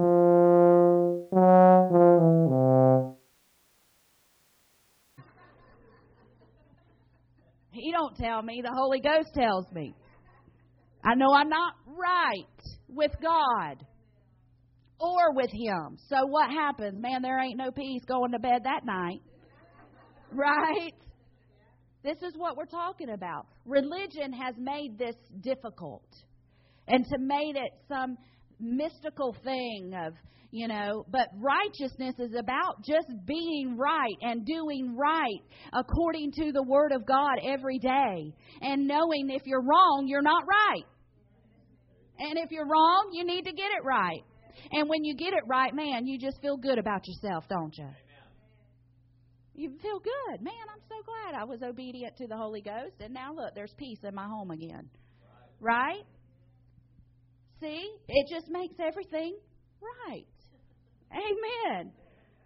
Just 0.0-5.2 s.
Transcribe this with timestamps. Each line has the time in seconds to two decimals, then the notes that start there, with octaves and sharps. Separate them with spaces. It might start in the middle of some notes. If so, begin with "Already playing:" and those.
Already playing: F3
1.33 F#3
1.90 F3
2.18 E3
2.47 C3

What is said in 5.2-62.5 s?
He don't tell me, the Holy Ghost tells me. I know I'm not right with God or with Him. So what happens? Man, there ain't no peace going to bed that night. Right? This is what we're talking about. Religion has made this difficult and to made it some mystical thing of, you know, but righteousness is about just being right and doing right according to the Word of God every day and knowing if you're wrong, you're not right. And if you're wrong, you need to get it right. And when you get it right, man, you just feel good about yourself, don't you? You feel good. Man, I'm so glad I was obedient to the Holy Ghost. And now look, there's peace in my home again. Right? See? It just makes everything right. Amen.